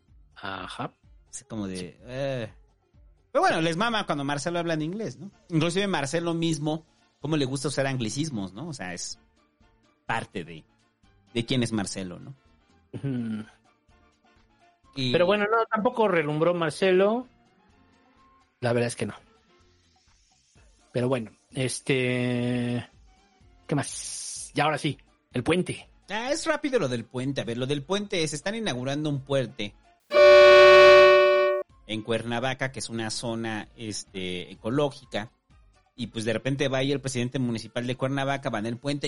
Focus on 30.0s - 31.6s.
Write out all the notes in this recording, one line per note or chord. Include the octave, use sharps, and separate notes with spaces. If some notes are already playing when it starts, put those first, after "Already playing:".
F#4 D5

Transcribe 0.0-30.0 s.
Ajá. Es como de... eh. Pero bueno, les mama cuando Marcelo habla en inglés, ¿no? Inclusive Marcelo mismo, como le gusta usar anglicismos, ¿no? O sea, es parte de, de quién es Marcelo, ¿no? Y- Pero bueno, no, tampoco relumbró Marcelo. La verdad es que no. Pero bueno, este. ¿Qué más? Y ahora sí, el puente. Ah, es rápido lo del puente. A ver, lo del puente es, están inaugurando un puente